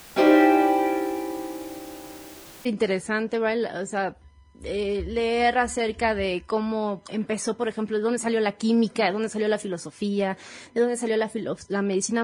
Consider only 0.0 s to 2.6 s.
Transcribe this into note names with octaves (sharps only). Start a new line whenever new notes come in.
C#4 D#4 E4 G4 C5 D5